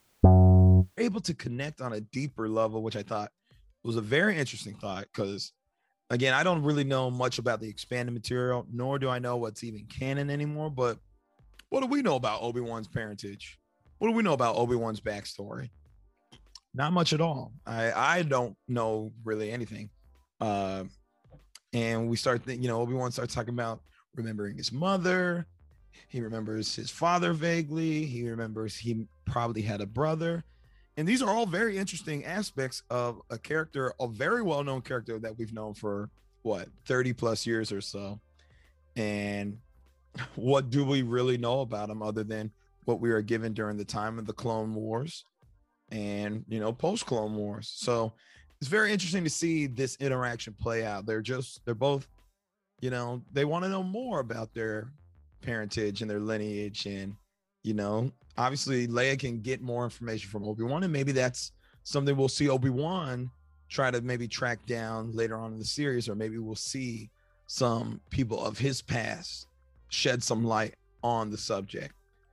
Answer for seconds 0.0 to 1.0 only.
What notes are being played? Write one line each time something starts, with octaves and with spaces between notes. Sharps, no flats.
F#2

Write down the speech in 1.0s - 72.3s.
able to connect on a deeper level, which I thought was a very interesting thought because again, I don't really know much about the expanded material, nor do I know what's even canon anymore. But what do we know about Obi Wan's parentage? What do we know about Obi Wan's backstory? Not much at all. I I don't know really anything. Uh, and we start, th- you know, Obi Wan starts talking about remembering his mother. He remembers his father vaguely. He remembers he probably had a brother. And these are all very interesting aspects of a character, a very well known character that we've known for what, 30 plus years or so. And what do we really know about him other than what we are given during the time of the Clone Wars and, you know, post Clone Wars? So it's very interesting to see this interaction play out. They're just, they're both, you know, they want to know more about their parentage and their lineage. And, you know, obviously Leia can get more information from Obi Wan, and maybe that's something we'll see Obi Wan try to maybe track down later on in the series, or maybe we'll see some people of his past shed some light on the subject.